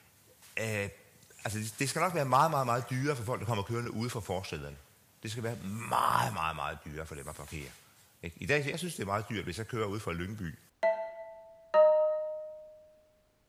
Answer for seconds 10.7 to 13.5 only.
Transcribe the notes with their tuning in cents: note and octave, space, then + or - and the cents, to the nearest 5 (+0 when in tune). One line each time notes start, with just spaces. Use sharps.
E5 +0 A5 +0
D#5 -15 A#5 +0 D#6 +30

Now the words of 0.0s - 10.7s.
øh, altså det, det skal nok være meget, meget, meget dyrere for folk, der kommer kørende ude fra forstederne. Det skal være meget, meget, meget dyrere for dem at parkere. Ikke? I dag, jeg synes, det er meget dyrt, hvis jeg kører ud fra Lyngby,